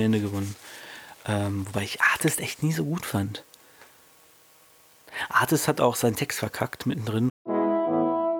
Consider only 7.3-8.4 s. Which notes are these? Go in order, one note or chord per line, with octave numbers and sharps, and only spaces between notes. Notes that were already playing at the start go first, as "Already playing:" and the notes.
B2 G#3 B3 E4
A2 E3 B3 E4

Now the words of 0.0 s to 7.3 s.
Ende gewonnen. Ähm, wobei ich Artist echt nie so gut fand. Artis hat auch seinen Text verkackt mittendrin